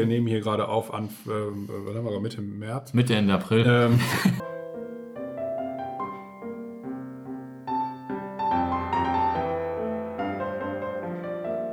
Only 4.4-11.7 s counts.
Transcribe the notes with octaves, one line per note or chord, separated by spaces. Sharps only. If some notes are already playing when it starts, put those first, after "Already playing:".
Already playing: E3 C5
A#3
C3 D5
E5
C3 F5
G5
G3 C6
A#3
C3
C3
C3 A5
G3
A5
F2 G5
C6
F2 A#5
G5
A5
E3 G5
A3
G2 F5
C5
G2 C5
C5
F3
D5
A#3 E5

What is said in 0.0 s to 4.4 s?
nehmen hier gerade auf an, ähm, was haben wir, Mitte März. Mitte Ende April. Ähm,